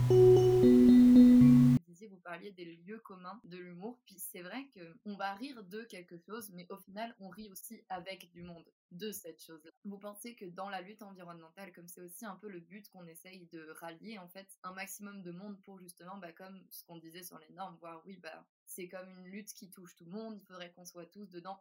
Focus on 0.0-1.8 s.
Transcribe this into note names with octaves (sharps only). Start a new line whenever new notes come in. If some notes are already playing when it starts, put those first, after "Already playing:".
Already playing: B2
F#4
F#4
B3
B3
B3
C#3